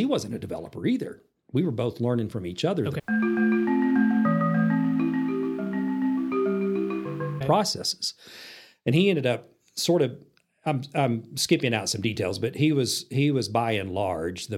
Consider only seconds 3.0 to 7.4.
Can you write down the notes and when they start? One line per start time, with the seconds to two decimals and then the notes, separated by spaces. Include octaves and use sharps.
3.08 A3
3.22 F4
3.37 A3
3.52 F4
3.67 C4
3.82 C4
3.96 A3
4.11 A3
4.25 E3
4.41 E3
4.54 A3
4.70 C4
4.84 C4
5.00 E4
5.14 C4
5.28 G4
5.43 E4
5.59 G3
5.73 C4
5.88 C4
6.02 C4
6.17 E4
6.32 G4
6.46 G3
6.61 G4
6.75 E4
6.90 E4
7.05 D3
7.20 D3